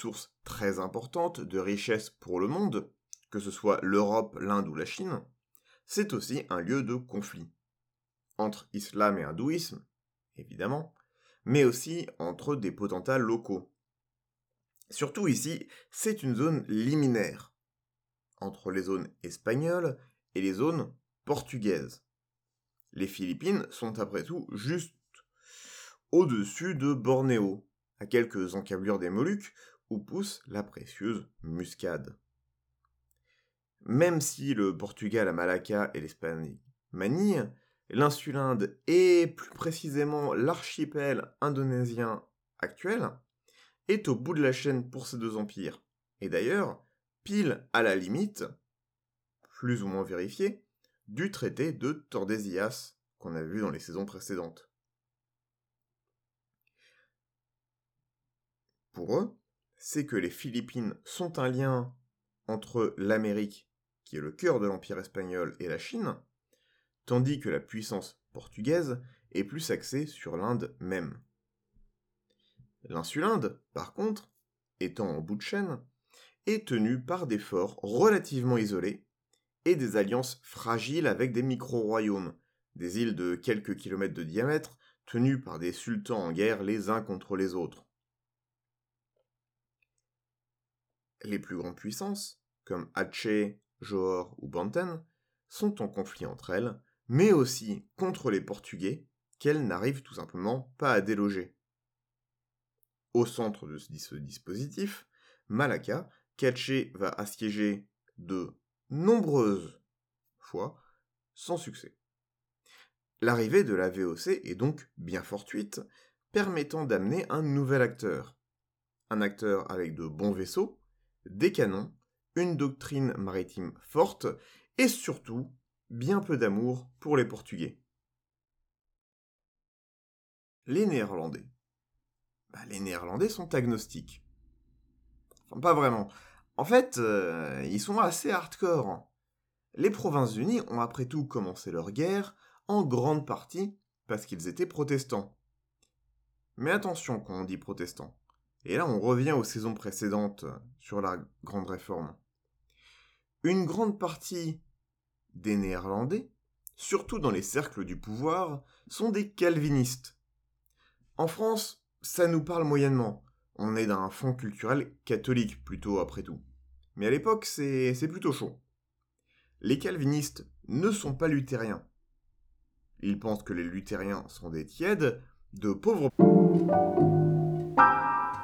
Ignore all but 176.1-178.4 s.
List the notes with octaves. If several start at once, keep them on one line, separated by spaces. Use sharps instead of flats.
E3 F3 G3 A3 D4 F4
D5 F#5
G#1 F4
G#5 A#5 B5 D6 E6 G6